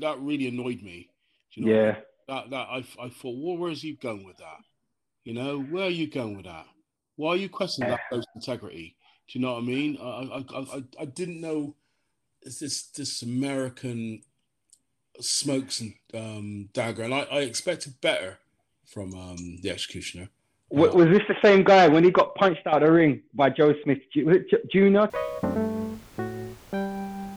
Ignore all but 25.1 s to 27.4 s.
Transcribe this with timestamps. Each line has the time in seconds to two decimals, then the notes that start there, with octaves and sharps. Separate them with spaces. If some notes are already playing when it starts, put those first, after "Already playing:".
25.14 B4 C#5 D#5 C#6
25.43 F#2 A3 C4 D4
25.55 G2 A3
26.18 A2 F#4
26.73 G3 G5